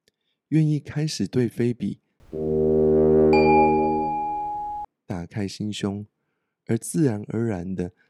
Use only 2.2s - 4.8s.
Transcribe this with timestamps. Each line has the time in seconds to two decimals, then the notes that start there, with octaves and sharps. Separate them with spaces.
2.33 D#2
3.33 G#5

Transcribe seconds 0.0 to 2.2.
愿意开始对菲比